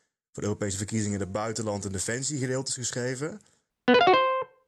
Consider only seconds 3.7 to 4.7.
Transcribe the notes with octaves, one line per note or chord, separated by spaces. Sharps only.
B3
B4
F5
F#4
C5